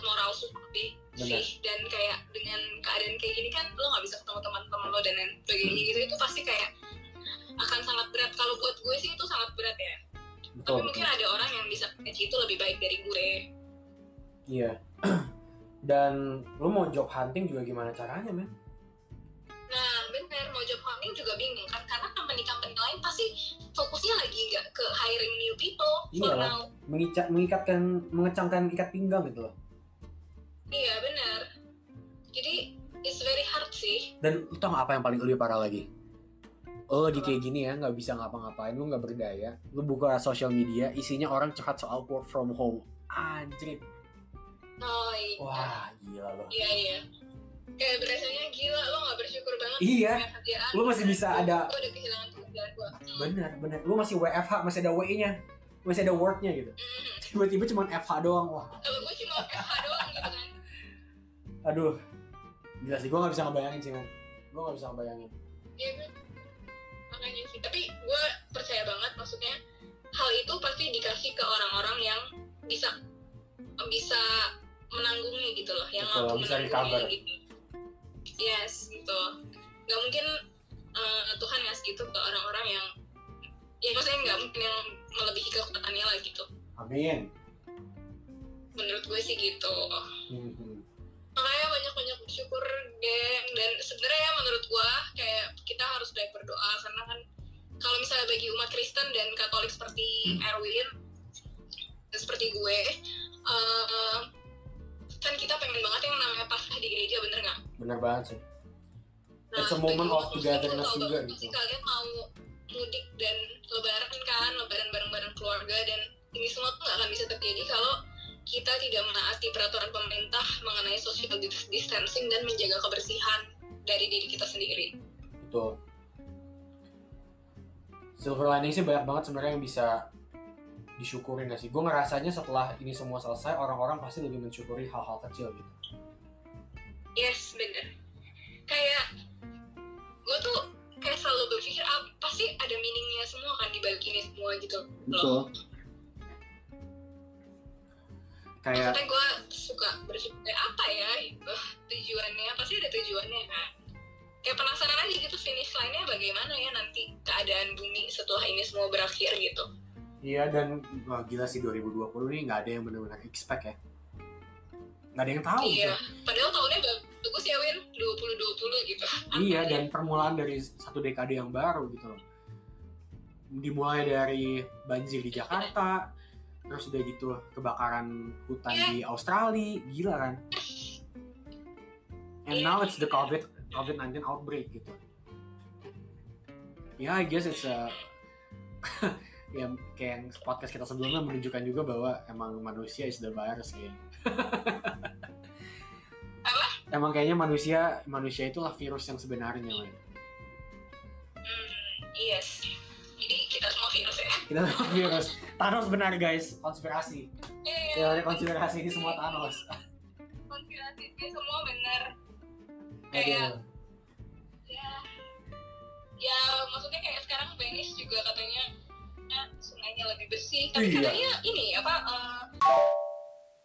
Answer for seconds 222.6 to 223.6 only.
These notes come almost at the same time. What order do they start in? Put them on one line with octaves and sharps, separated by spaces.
C#6 G5 E5 A#5 D5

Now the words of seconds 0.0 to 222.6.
moral support deh Benar. sih dan kayak dengan keadaan kayak gini kan lo nggak bisa ketemu teman-teman lo dan lain sebagainya gitu. Itu pasti kayak akan sangat berat. Kalau buat gue sih itu sangat berat ya. Tapi betul mungkin ada orang yang bisa itu lebih baik dari gue iya. Dan lu mau job hunting juga gimana caranya men? Nah, bener. Mau job hunting juga bingung kan. Karena company-company lain pasti fokusnya lagi nggak ke hiring new people. For Iya lah. now. mengikat mengikatkan mengecangkan ikat pinggang gitu loh. Iya bener. Jadi it's very hard sih. dan lu tau gak apa yang paling lebih parah lagi? Lo lagi kayak gini ya nggak bisa ngapa-ngapain lu nggak berdaya. Lu buka sosial media isinya orang curhat soal work from home. Anjrit Oh iya. wah gila lo Iya iya. Kayak berasanya gila lo nggak bersyukur banget. Iya. Lu masih bisa ada- Gue udah kehilangan pekerjaan gue. bener bener lu masih WFH masih ada W nya masih ada wordnya gitu Hmm. tiba-tiba cuma FH doang wah Kalau gue cuma FH doang gitu kan. aduh gila sih gue nggak bisa ngebayangin sih man gue nggak bisa ngebayangin Iya kan. Makanya sih. Tapi gue percaya banget maksudnya hal itu pasti dikasih ke orang-orang yang bisa bisa menanggungnya gitu loh, yang Betul, mampu bisa recover. gitu. Yes, gitu. Gak mungkin eh, Tuhan ngasih gitu ke orang-orang yang ya maksudnya nggak mungkin yang melebihi kekuatannya lah gitu. amin Menurut gue sih gitu. Hmm, makanya banyak-banyak bersyukur geng dan sebenarnya ya menurut gua kayak kita harus banyak berdoa karena kan kalau misalnya bagi umat Kristen dan Katolik seperti Erwin dan seperti gue eh, kan kita pengen banget yang namanya Paskah di gereja bener nggak? bener banget sih It's a moment of togetherness tahu juga gitu. pasti kalian mau mudik dan lebaran kan lebaran bareng-bareng keluarga dan ini semua tuh nggak akan bisa terjadi kalau kita tidak menaati peraturan pemerintah mengenai social dis- distancing dan menjaga kebersihan dari diri kita sendiri. betul silver lining sih banyak banget sebenarnya yang bisa disyukurin gak sih? Gue ngerasanya setelah ini semua selesai orang-orang pasti lebih mensyukuri hal-hal kecil gitu. Yes, bener. Kayak gue tuh kayak selalu berpikir apa pasti ada meaningnya semua kan di balik ini semua gitu betul. Loh. kayak Maksudnya gue suka berpikir "Eh, apa ya gitu tujuannya? Pasti ada tujuannya kan? Kayak penasaran aja gitu finish line-nya bagaimana ya nanti keadaan bumi setelah ini semua berakhir gitu iya dan wah gila sih 2020 nih nggak ada yang benar-benar expect ya nggak ada yang tahu iya gitu. padahal tahunnya bagus ya Win 2020 gitu iya Apa dan ya? permulaan dari satu dekade yang baru gitu loh dimulai dari banjir di Jakarta terus udah gitu kebakaran hutan Iya. di Australia gila kan and Iya. now it's the COVID COVID-19 outbreak gitu ya I guess it's a ya kayak yang podcast kita sebelumnya menunjukkan juga bahwa emang manusia is the virus kayaknya emang kayaknya manusia manusia itulah virus yang sebenarnya man. hmm, yes. Jadi kita semua virus ya? Kita semua virus. Thanos benar guys. Konspirasi. Iya, teori konspirasi ini semua Thanos. Konspirasi ini semua benar. Aduh. Kayak- ya ya maksudnya kayak sekarang Venice juga katanya ya, sungainya lebih bersih tapi Iya. katanya ini apa eh,